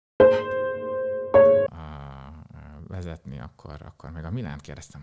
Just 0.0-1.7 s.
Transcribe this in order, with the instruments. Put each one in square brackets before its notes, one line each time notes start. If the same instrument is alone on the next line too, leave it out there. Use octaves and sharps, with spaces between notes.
[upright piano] C5
C#5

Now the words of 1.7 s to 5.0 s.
a, a vezetni, akkor, akkor még a Milánt kérdeztem,